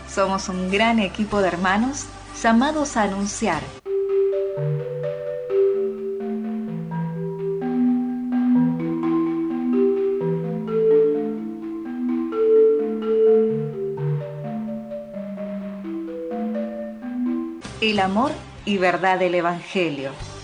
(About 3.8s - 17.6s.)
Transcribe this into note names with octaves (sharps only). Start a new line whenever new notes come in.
G4
G4
D5
D3
B4
D5
B4
G4
A3
G4
A3
A3
E3
E3
G4
G4
B3
B3
B3
B3
E3
E4
E4
E4
B3
G4
G4
E3
A3
A4
D4
A3
E4
E4
B3
E4
A4
D4
A3
A4
A3
D3
G4
D3
D5
A3
D5
D5
G3
G3
G3
E4
B4
A3
D5
A3
B3
E4